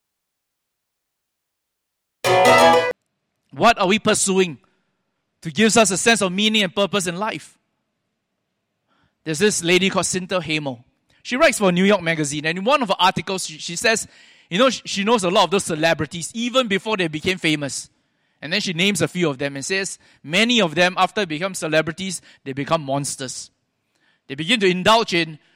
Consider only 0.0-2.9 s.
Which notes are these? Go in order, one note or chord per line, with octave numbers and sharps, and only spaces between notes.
C#3 F3 F#3 B3
B3 A#4 E5 A#5
E4 D5 G#5
B4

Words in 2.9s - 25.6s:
What are we pursuing to give us a sense of meaning and purpose in life? There's this lady called Cynthia Heimel. She writes for New York Magazine, and in one of her articles, she, she says, you know, she knows a lot of those celebrities even before they became famous. And then she names a few of them and says, many of them, after they become celebrities, they become monsters. They begin to indulge in